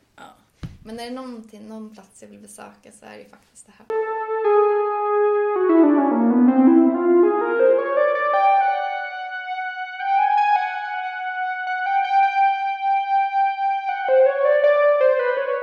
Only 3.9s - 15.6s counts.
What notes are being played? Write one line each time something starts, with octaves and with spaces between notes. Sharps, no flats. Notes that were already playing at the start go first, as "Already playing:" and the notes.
Already playing: A4
G#4
F#4
E4
D4
C#4
A#3
B3
C4
E4
F4
G#4
A#4
C5
C#5
D5
D5
G5
F#5
G5
G#5
G#5
F#5
F#5
G5
G5
G5
F#5
C5
C#5
D5
D5
C5
B4
C#5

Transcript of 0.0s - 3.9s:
Ja. Men är det någonting, någon plats jag vill besöka så är det faktiskt det här